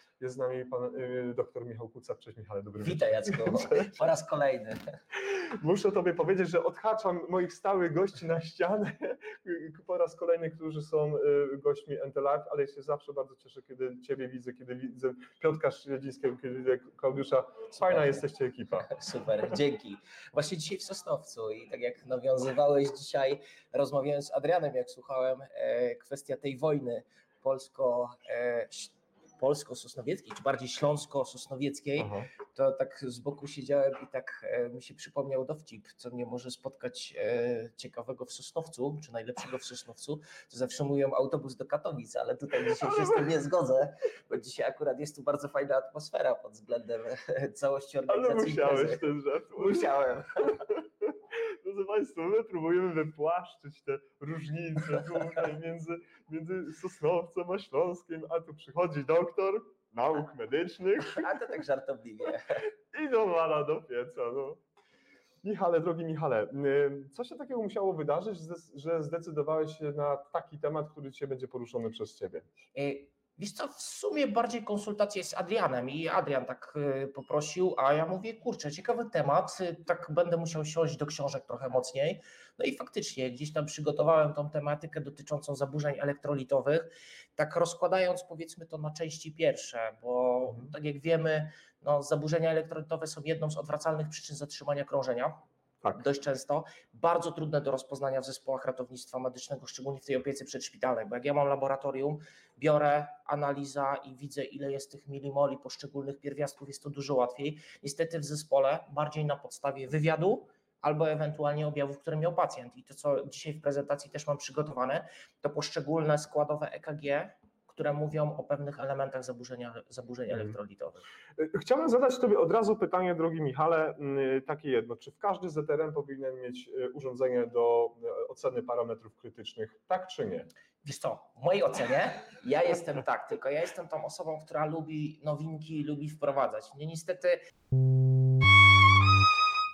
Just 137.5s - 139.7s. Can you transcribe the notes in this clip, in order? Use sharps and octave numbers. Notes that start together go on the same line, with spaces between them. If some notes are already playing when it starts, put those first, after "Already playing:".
C3
G2 C#6
D#6